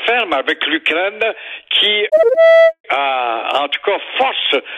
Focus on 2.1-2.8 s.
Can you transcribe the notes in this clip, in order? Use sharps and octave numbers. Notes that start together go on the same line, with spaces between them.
D#5
E5
A#4
C5
E5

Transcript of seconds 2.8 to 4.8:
a, en tout cas, force